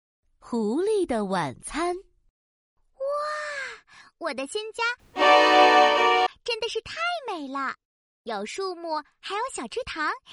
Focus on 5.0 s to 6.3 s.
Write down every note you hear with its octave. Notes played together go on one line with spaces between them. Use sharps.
B3 D#4 F#4 A4 D5
F#4 A#4 D5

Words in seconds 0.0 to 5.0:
狐狸的晚餐。哇，我的新家